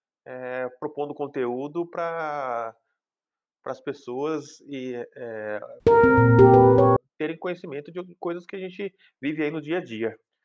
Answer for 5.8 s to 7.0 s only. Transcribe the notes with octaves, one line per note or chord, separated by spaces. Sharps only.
A#4
C4
A#2
G4
B4
C#5